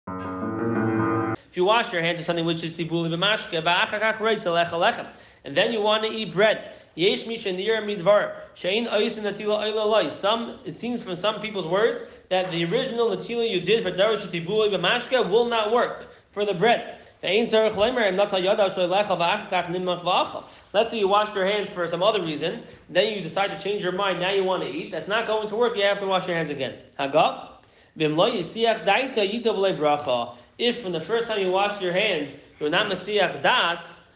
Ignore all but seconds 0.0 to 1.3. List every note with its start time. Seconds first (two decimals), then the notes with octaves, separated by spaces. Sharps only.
0.07 F#2
0.24 F#2
0.42 A2
0.59 A#2
0.75 A2
0.99 F#2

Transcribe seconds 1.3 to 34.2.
If you wash your hands to something which is tibuli b'mashke, and then you want to eat bread, Yesh misha nir midvar. Shein oisin natila Some it seems from some people's words that the original natila you did for darash tibuli b'mashka will not work for the bread. Let's say you wash your hands for some other reason, then you decide to change your mind, now you want to eat. That's not going to work, you have to wash your hands again. If from the first time you wash your hands, you're not Masiach Das,